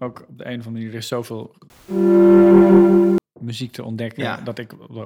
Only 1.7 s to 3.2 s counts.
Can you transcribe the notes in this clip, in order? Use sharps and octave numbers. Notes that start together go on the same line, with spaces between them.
G3 F4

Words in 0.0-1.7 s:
ook op de een of andere manier... Er is zoveel